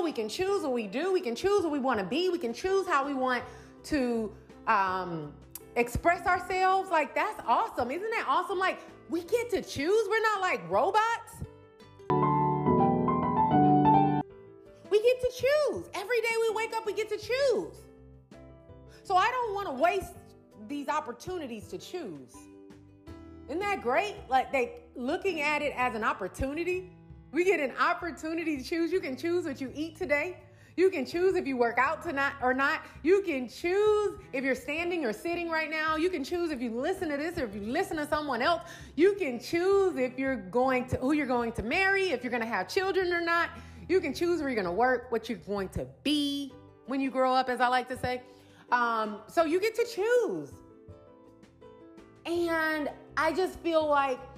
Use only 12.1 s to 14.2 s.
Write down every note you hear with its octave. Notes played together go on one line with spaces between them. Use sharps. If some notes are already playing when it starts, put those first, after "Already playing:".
Already playing: D2 D3 F#3 A5 B5
C6
E2 B2 F#3 A3 B5
G5
C6
B5
A5
D2 D3 G3 F#5
A5
G5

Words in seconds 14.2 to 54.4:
We get to choose. Every day we wake up, we get to choose. So I don't want to waste these opportunities to choose. Isn't that great? Like they looking at it as an opportunity. We get an opportunity to choose. You can choose what you eat today. You can choose if you work out tonight or not. You can choose if you're standing or sitting right now. You can choose if you listen to this or if you listen to someone else. You can choose if you're going to who you're going to marry, if you're going to have children or not. You can choose where you're going to work, what you're going to be when you grow up, as I like to say. Um, so you get to choose. And I just feel like